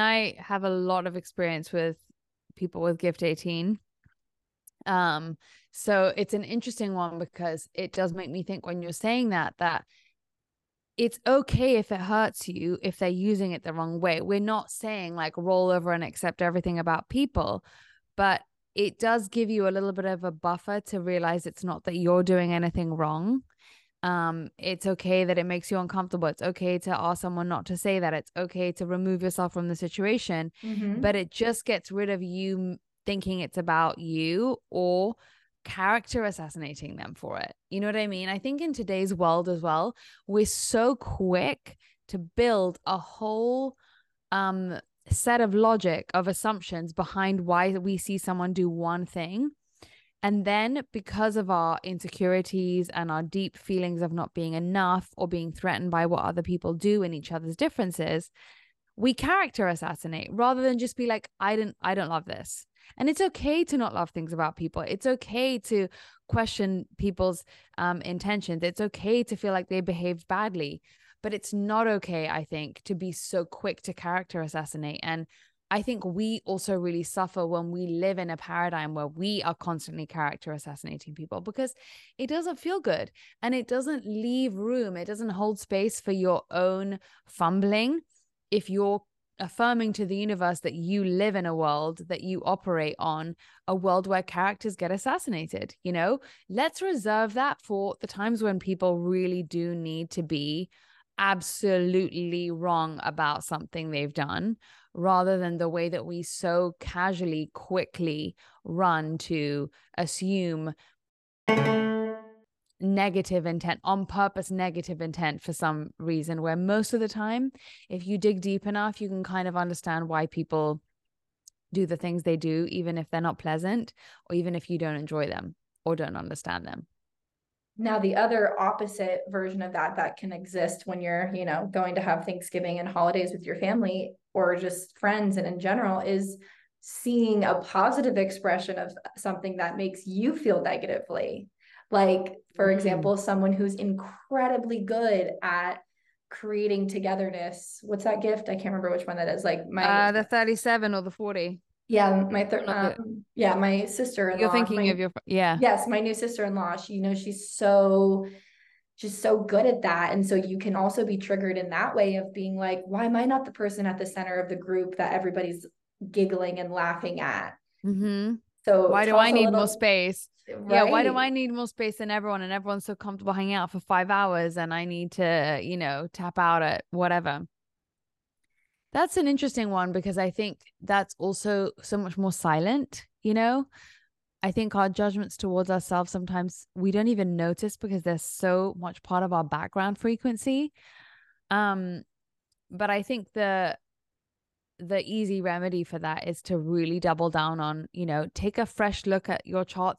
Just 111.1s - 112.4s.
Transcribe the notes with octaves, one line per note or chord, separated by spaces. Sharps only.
A3
C#3
A3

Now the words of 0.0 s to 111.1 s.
I have a lot of experience with people with gift 18. Um, so it's an interesting one because it does make me think when you're saying that, that it's okay if it hurts you if they're using it the wrong way. We're not saying like roll over and accept everything about people, but it does give you a little bit of a buffer to realize it's not that you're doing anything wrong. Um, it's okay that it makes you uncomfortable. It's okay to ask someone not to say that. It's okay to remove yourself from the situation, Mhm. but it just gets rid of you thinking it's about you or character assassinating them for it. You know what I mean? I think in today's world as well, we're so quick to build a whole um set of logic of assumptions behind why we see someone do one thing. And then because of our insecurities and our deep feelings of not being enough or being threatened by what other people do and each other's differences, we character assassinate rather than just be like, I didn't, I don't love this. And it's okay to not love things about people. It's okay to question people's um, intentions. It's okay to feel like they behaved badly. But it's not okay, I think, to be so quick to character assassinate. And I think we also really suffer when we live in a paradigm where we are constantly character assassinating people because it doesn't feel good and it doesn't leave room, it doesn't hold space for your own fumbling if you're affirming to the universe that you live in a world that you operate on a world where characters get assassinated you know let's reserve that for the times when people really do need to be absolutely wrong about something they've done rather than the way that we so casually quickly run to assume